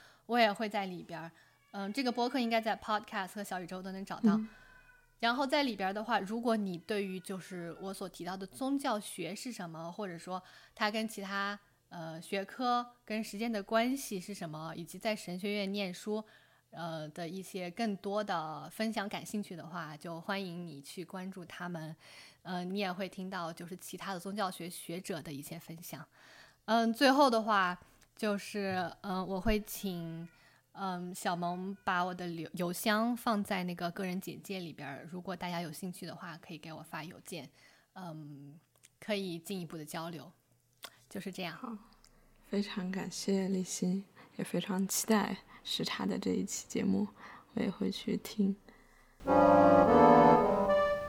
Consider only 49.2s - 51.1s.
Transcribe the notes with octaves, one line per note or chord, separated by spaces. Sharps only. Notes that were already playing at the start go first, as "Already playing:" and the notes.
G2 F3 G3 C#4
E2 D3 A#3 B3 A4
G3 G#3
D5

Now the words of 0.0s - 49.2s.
我也会在里边儿。嗯，这个播客应该在 Podcast 和小宇宙都能找到。然后在里边的话，如果你对于就是我所提到的宗教学是什么，或者说它跟其他呃学科跟时间的关系是什么，以及在神学院念书。呃的一些更多的分享，感兴趣的话，就欢迎你去关注他们。呃，你也会听到就是其他的宗教学学者的一些分享。嗯，最后的话就是，嗯，我会请嗯小萌把我的邮邮箱放在那个个人简介里边，如果大家有兴趣的话，可以给我发邮件，嗯，可以进一步的交流。就是这样。好，非常感谢立新，也非常期待。时差的这一期节目，我也会去听。